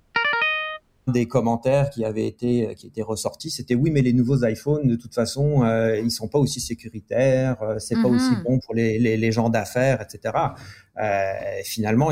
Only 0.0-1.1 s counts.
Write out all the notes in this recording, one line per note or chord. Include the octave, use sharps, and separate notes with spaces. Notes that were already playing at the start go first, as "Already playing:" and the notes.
A#4
D5
A#4
D#5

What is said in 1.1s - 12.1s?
des commentaires qui avait été qui était ressorti, c'était oui, mais les nouveaux iPhones, de toute façon, euh, ils sont pas aussi sécuritaires, euh, c'est pas aussi mhm. bon pour les, les, les gens d'affaires, etc. Euh, finalement,